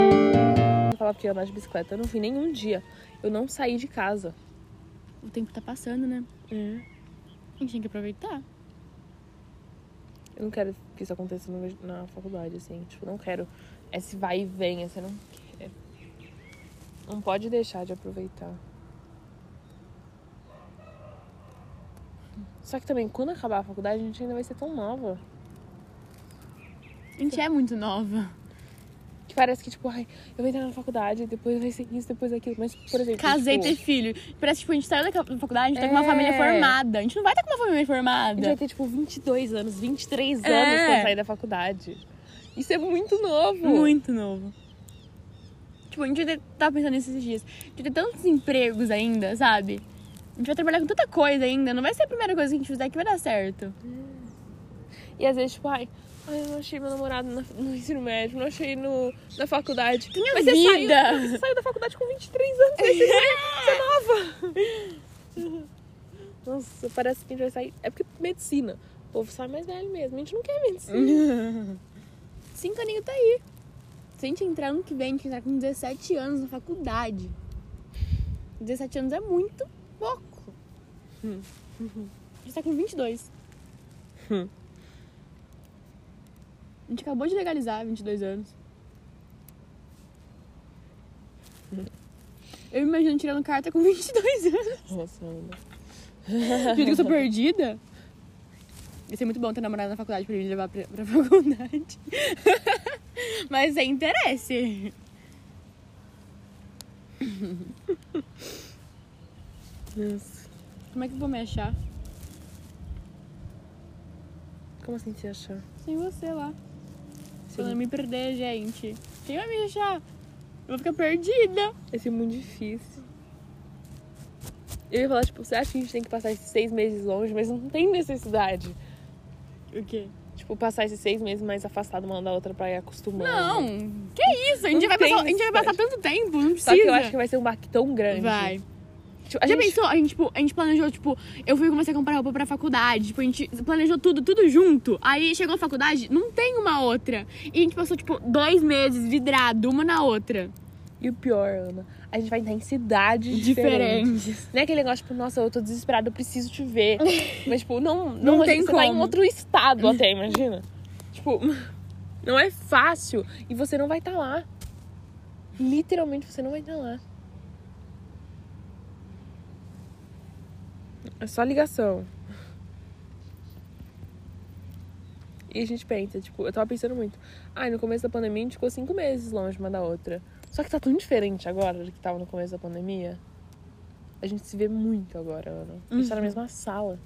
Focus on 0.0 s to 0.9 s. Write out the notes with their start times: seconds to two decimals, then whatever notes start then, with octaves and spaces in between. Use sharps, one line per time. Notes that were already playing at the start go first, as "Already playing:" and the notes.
Already playing: A3 G4
0.11 D4
0.33 A#2
0.56 A#2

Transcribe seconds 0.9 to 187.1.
eu falava que ia andar de bicicleta. Eu não fui nenhum dia. Eu não saí de casa. O tempo tá passando, né? É. A gente tem que aproveitar. Eu não quero que isso aconteça na faculdade, assim. Tipo, não quero esse vai e vem, assim, eu não quero. Não pode deixar de aproveitar. Só que também, quando acabar a faculdade, a gente ainda vai ser tão nova. A gente é muito nova. Que parece que, tipo, ai, eu vou entrar na faculdade, depois vai ser isso, depois aquilo. Mas, por exemplo. Casei, tipo, ter filho. Parece que tipo, a gente saiu da faculdade, a gente tá com uma É. família formada. A gente não vai estar com uma família A gente vai formada. ter, tipo, 22 anos, 23 É. anos pra sair da faculdade. Isso é muito novo. Muito novo. Tipo, a gente tava pensando nisso esses dias. A gente vai ter tantos empregos ainda, sabe? A gente vai trabalhar com tanta coisa ainda. Não vai ser a primeira coisa que a gente fizer que vai dar certo. E às vezes, tipo, ai, ai, eu não achei meu namorado na- no ensino médio, não achei no, na faculdade. Minha Mas você vida! saiu, você saiu da faculdade com 23 anos, aí você, você é nova. Nossa, parece que a gente vai sair. É porque medicina. O povo sai mais velho mesmo. A gente não quer medicina. Cinco aninhos tá aí. Se a gente entrar ano que vem, a gente entrar com 17 anos na faculdade. 17 anos é muito pouco. Hum. A gente tá com 22. Hum. A gente acabou de legalizar 22 anos. Eu imagino tirando carta com 22 anos. Nossa, Ana. Que eu sou perdida. Ia ser muito bom ter namorado na faculdade pra ele me levar pra, pra faculdade. Mas sem interesse. Nossa. Como é que eu vou me achar? Como assim se achar? Sem você lá. Quando eu me perder, gente. Quem vai me achar? Eu vou ficar perdida. Vai ser muito difícil. Eu ia falar, tipo, você acha que a gente tem que passar esses seis meses longe, mas não tem necessidade. O quê? Tipo, passar esses seis meses mais afastado uma da outra pra ir acostumando. Não, que isso? A gente, Não vai tem passar, a gente vai passar tanto tempo, não precisa. Só que eu acho que vai ser um baque tão grande. Vai. Tipo, a Já gente... pensou? A gente, tipo, a gente planejou, tipo, eu fui comecei a comprar roupa pra faculdade. Tipo, a gente planejou tudo, tudo junto. Aí chegou a faculdade, não tem uma outra. E a gente passou, tipo, dois meses vidrado, uma na outra. E o pior, Ana, a gente vai estar em cidades diferentes. Diferentes. Não é aquele negócio, tipo, nossa, eu tô desesperada, eu preciso te ver. Mas, tipo, não, não, Não tem você tá em como. outro estado até, imagina. Tipo, não é fácil. E você não vai estar lá. Literalmente, você não vai estar lá. É só ligação. E a gente pensa, tipo, eu tava pensando muito. Ai, no começo da pandemia a gente ficou cinco meses longe uma da outra. Só que tá tão diferente agora do que tava no começo da pandemia. A gente se vê muito agora, Ana. A gente tá na mesma sala.